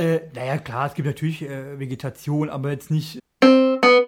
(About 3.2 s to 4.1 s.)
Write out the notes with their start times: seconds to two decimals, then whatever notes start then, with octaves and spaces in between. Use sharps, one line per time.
3.42 C4
3.83 B3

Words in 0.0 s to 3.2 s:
Äh, naja, klar, es gibt natürlich äh, Vegetation, aber jetzt nicht.